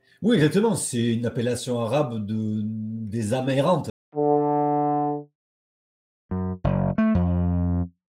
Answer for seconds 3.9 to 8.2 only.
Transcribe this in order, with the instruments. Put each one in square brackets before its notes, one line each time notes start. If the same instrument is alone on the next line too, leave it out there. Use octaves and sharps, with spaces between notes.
[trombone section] D3
[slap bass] F#2
F#1
A3
F2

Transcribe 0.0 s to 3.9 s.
Oui, exactement. C'est une appellation arabe de, des âmes errantes.